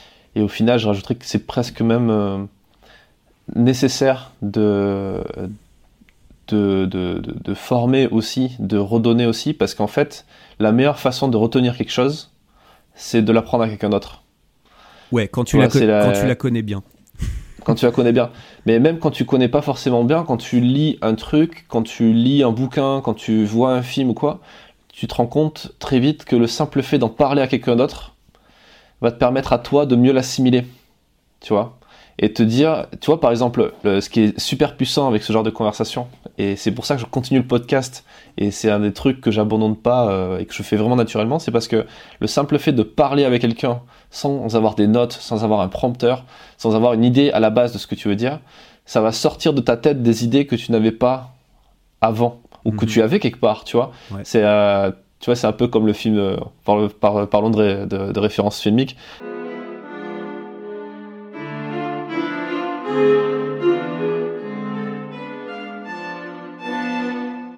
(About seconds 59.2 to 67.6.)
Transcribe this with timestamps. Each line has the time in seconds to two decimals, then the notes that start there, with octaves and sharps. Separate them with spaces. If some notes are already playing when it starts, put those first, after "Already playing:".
Already playing: F3 G#3 B3
59.46 E4
59.83 F3 G#3 B3 D4
60.58 G#3 D4
61.33 D3 A3 D4 E4
61.71 F4
62.09 F3 B3 D4 E4
62.47 F4
62.84 D3 A3 C4 G#4
63.59 E3 B3 D4 F4
63.97 G#4
64.35 D3 G#3 C4 G#4
64.73 A4
65.10 G#3 B3 D4 B4
65.48 F5
65.85 F3 B3 D4 A5
66.60 F3 B3 D4 A5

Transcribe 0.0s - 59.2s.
et au final, je rajouterais que c'est presque même euh, nécessaire de, de, de, de, former aussi, de redonner aussi, parce qu'en fait, la meilleure façon de retenir quelque chose, c'est de l'apprendre à quelqu'un d'autre. Ouais, quand tu, la, quand tu la connais bien quand tu la connais bien. Mais même quand tu connais pas forcément bien, quand tu lis un truc, quand tu lis un bouquin, quand tu vois un film ou quoi, tu te rends compte très vite que le simple fait d'en parler à quelqu'un d'autre va te permettre à toi de mieux l'assimiler. Tu vois et te dire, tu vois, par exemple, ce qui est super puissant avec ce genre de conversation, et c'est pour ça que je continue le podcast, et c'est un des trucs que j'abandonne pas euh, et que je fais vraiment naturellement, c'est parce que le simple fait de parler avec quelqu'un sans avoir des notes, sans avoir un prompteur, sans avoir une idée à la base de ce que tu veux dire, ça va sortir de ta tête des idées que tu n'avais pas avant, ou que mhm. tu avais quelque part, tu vois. C'est, euh, tu vois, c'est un peu comme le film, euh, parlons de, de, de références filmiques,